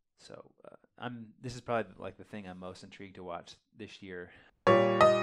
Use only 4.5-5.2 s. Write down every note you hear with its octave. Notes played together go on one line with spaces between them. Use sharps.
A#2 G3 C#5
D#5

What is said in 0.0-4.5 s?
so uh, I'm. This is probably like the thing I'm most intrigued to watch this year,